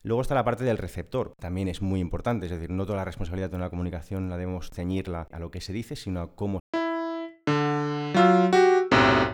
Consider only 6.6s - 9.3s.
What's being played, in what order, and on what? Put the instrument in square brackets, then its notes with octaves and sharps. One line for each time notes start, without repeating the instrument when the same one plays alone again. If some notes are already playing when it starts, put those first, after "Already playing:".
[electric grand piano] E4
D3
F#3 F4 E6
F#4 G4
B1 F#2 A2 C3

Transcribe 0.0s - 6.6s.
Luego está la parte del receptor, también es muy importante, es decir, no toda la responsabilidad de una comunicación la debemos ceñirla a lo que se dice, sino a cómo